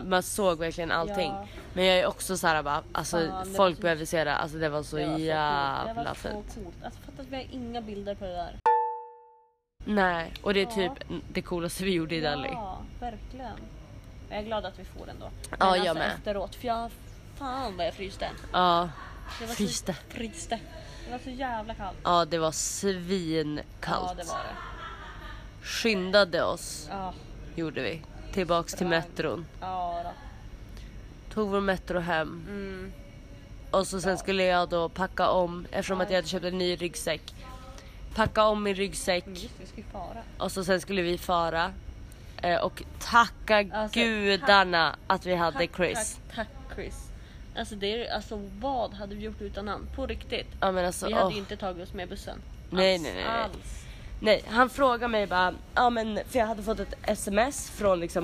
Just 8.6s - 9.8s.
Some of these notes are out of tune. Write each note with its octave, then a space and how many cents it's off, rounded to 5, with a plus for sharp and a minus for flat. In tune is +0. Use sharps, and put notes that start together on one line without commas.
A#4 +40 A5 +0